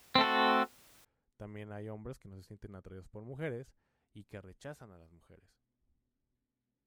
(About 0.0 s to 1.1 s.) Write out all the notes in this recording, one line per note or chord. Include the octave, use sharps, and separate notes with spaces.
A3 C4 F#4 A4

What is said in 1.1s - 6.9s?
también hay hombres que no se sienten atraídos por mujeres y que rechazan a las mujeres.